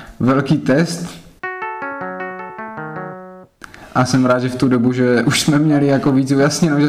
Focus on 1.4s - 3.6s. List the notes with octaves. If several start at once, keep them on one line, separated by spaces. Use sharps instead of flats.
F#4
A4
C#4
F#3
F#4
A4
A3
D#3
F#3